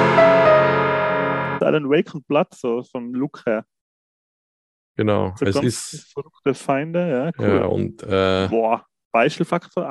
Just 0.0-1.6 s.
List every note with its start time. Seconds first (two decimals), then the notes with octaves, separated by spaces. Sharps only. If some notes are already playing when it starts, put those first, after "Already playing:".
Already playing: F#2 C#3 F3 A3
0.18 E5
0.45 D#5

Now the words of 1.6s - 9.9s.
Alan Wake und Blood, so vom Look her. Genau. So es ist, verrückte Feinde, ja, cool. ja, und äh, Boah, Beispielfaktor